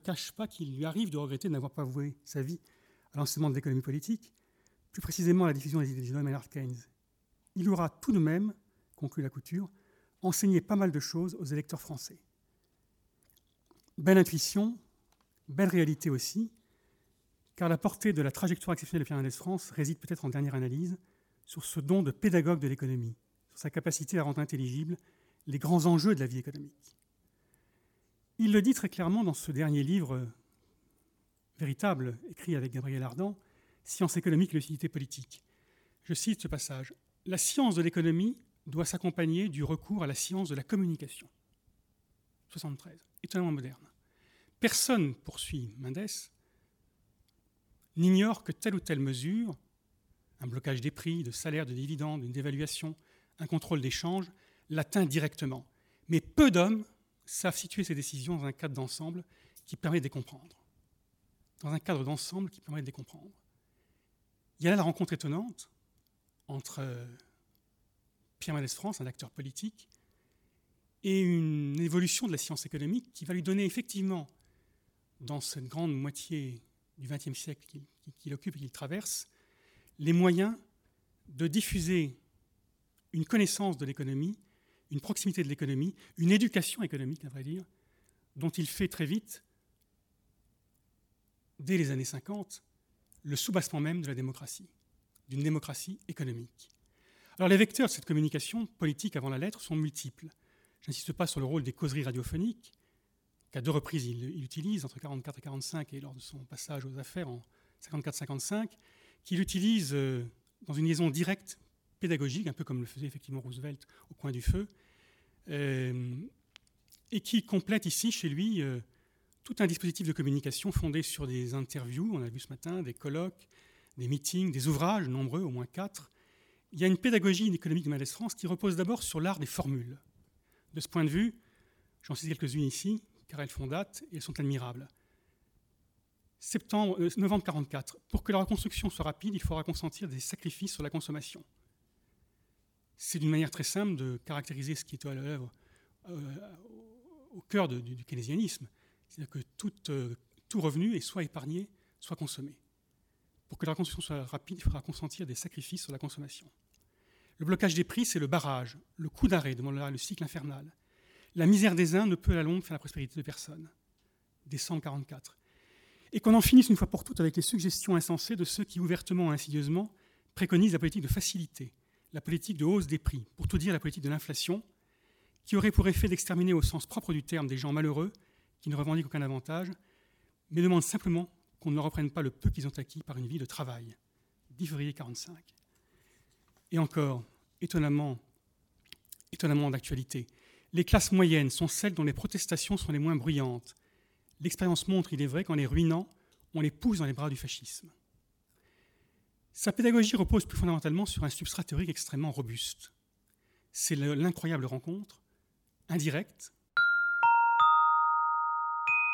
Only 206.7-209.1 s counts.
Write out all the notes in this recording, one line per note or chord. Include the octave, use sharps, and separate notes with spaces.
F6
A#5
D#6
D#7